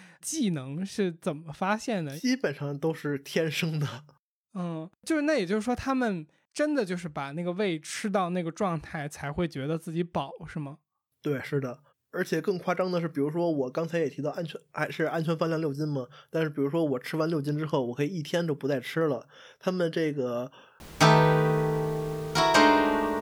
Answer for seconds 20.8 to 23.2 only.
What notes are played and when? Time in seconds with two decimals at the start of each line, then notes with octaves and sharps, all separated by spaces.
21.00 D#3 A3 D#4 G4 A4 B4
22.35 E4 F#4 A#4
22.54 G#3 A3 D4 D#4 A#4 C5